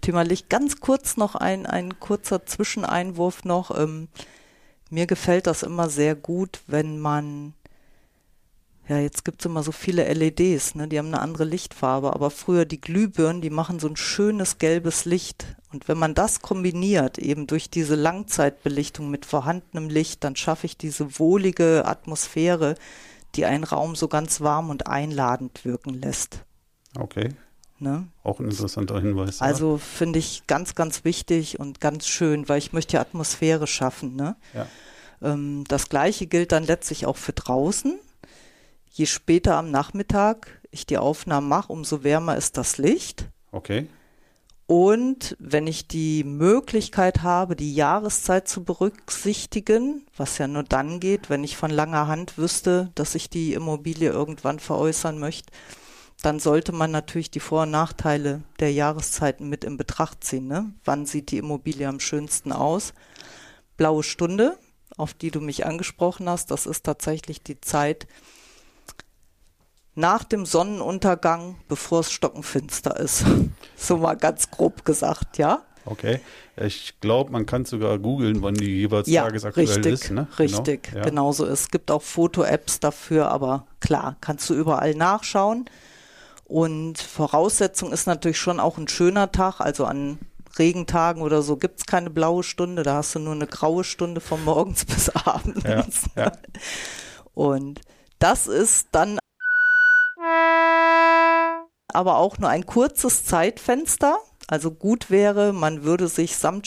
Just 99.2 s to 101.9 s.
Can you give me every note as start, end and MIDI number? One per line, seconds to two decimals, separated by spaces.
99.43 100.09 90
100.20 101.61 64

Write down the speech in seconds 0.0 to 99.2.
Thema Licht ganz kurz noch ein, ein kurzer Zwischeneinwurf noch. Ähm, mir gefällt das immer sehr gut, wenn man, ja, jetzt gibt's immer so viele LEDs, ne? Die haben eine andere Lichtfarbe, aber früher die Glühbirnen, die machen so ein schönes gelbes Licht. Und wenn man das kombiniert, eben durch diese Langzeitbelichtung mit vorhandenem Licht, dann schaffe ich diese wohlige Atmosphäre, die einen Raum so ganz warm und einladend wirken lässt. Okay. Ne? Auch ein interessanter Hinweis. Also finde ich ganz, ganz wichtig und ganz schön, weil ich möchte ja Atmosphäre schaffen. Ne? Ja. Ähm, das gleiche gilt dann letztlich auch für draußen. Je später am Nachmittag ich die Aufnahmen mache, umso wärmer ist das Licht. Okay. Und wenn ich die Möglichkeit habe, die Jahreszeit zu berücksichtigen, was ja nur dann geht, wenn ich von langer Hand wüsste, dass ich die Immobilie irgendwann veräußern möchte, dann sollte man natürlich die Vor- und Nachteile der Jahreszeiten mit in Betracht ziehen. Ne? Wann sieht die Immobilie am schönsten aus? Blaue Stunde, auf die du mich angesprochen hast, das ist tatsächlich die Zeit nach dem Sonnenuntergang, bevor es stockenfinster ist. so mal ganz grob gesagt, ja? Okay. Ich glaube, man kann sogar googeln, wann die jeweils ja, tagesaktuell richtig, ist. Ne? Richtig, genau, ja. genauso ist. Es gibt auch Foto-Apps dafür, aber klar, kannst du überall nachschauen. Und Voraussetzung ist natürlich schon auch ein schöner Tag, also an Regentagen oder so gibt es keine blaue Stunde, da hast du nur eine graue Stunde von morgens bis abends. Ja, ja. Und das ist dann